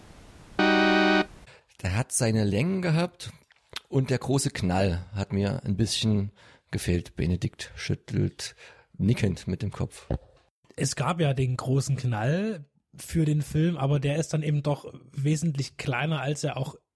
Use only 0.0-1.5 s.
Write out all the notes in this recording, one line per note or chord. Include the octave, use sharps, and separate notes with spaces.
G3 D#4 F#4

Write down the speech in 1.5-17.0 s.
Der hat seine Längen gehabt und der große Knall hat mir ein bisschen gefehlt. Benedikt schüttelt nickend mit dem Kopf. Es gab ja den großen Knall für den Film, aber der ist dann eben doch wesentlich kleiner, als er auch